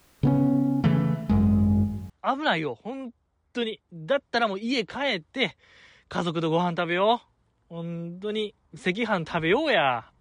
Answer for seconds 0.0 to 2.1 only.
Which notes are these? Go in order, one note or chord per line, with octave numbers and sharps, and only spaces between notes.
C#3 B3 C#4
C#3 E3 A3
G#1 F#2 G#3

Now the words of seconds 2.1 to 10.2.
危ないよ。本当に。だったらもう家帰って、家族とご飯食べよう。本当に、赤飯食べようや。